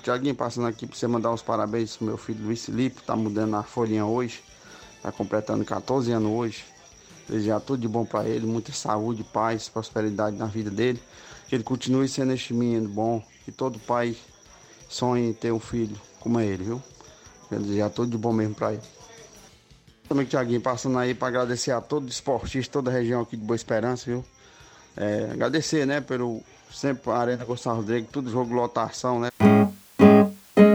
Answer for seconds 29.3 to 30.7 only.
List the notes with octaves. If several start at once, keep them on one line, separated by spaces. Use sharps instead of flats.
A2 G#3 C#4
A2 G#3 C#4
G#3 C#4 G#4 D#5